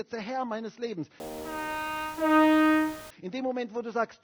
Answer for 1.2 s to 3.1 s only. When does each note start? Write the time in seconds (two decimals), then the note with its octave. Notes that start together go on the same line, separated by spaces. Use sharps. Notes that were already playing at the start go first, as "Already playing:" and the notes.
Already playing: D#2 D#3 A#3
1.45 D#4
2.19 D#4